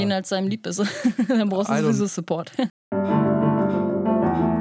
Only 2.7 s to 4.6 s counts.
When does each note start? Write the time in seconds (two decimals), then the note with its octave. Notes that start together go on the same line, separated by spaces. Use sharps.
2.92 G2
3.08 D3 A3 E4
3.25 G2
3.41 D3 A3 E4
3.58 G2
3.73 F3 A3
3.89 G2
4.05 F3 A3
4.22 E2
4.39 E3 A3